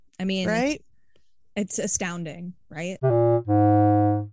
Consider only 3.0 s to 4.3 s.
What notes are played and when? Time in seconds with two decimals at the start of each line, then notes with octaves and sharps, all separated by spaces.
3.03 C3
3.11 A#2
3.47 G#2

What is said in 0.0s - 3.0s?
I mean, Right? it's astounding, right?